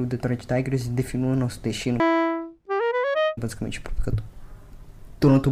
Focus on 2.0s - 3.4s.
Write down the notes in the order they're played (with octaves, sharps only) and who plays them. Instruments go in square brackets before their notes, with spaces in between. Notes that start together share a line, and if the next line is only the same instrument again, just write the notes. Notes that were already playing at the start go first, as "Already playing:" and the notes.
Already playing: [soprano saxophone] E4
G4
A#4
B4
C#5
D#5